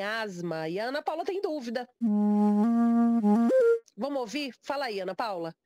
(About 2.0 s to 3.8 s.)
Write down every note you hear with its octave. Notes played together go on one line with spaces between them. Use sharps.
A#3
G#3
A#3
G#3
A#3
C5
A#4